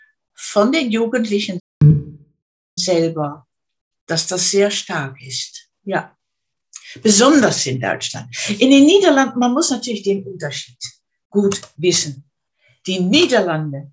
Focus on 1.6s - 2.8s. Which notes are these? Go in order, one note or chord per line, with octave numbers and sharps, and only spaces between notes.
D3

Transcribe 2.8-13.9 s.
selber, dass das sehr stark ist. Ja. Besonders in Deutschland. In den Niederlanden, man muss natürlich den Unterschied gut wissen. Die Niederlande